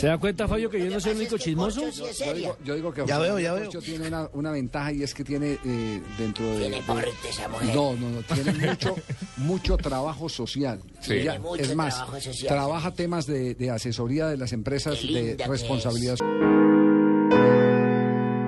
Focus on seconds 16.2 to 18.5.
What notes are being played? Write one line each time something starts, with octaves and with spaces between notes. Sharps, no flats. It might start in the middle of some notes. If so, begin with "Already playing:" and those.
Already playing: D#3 G#3 B3 A#4 B4
D#3 G#3 B3
B2 G#3 B3 B4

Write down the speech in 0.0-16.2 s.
¿Se da cuenta, Fabio, que yo no soy el único chismoso? Corcho sí es Yo seria. digo, yo digo que Ya Rosa veo. Corcho tiene una, una ventaja y es que tiene eh, dentro de... Tiene porte esa mujer. No, no, no, tiene mucho, mucho trabajo social. Sí. Ella, Tiene mucho es más, trabajo social. trabaja temas de, de asesoría de las empresas de responsabilidad es.